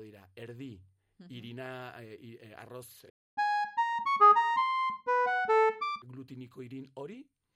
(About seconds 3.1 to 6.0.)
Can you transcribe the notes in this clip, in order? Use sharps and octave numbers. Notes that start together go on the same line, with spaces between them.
G#5
A#5
C#6
G#4
A#5
C6
B4
F#5
A4
D6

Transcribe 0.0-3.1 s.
dira, erdi, irina, e, e, arroz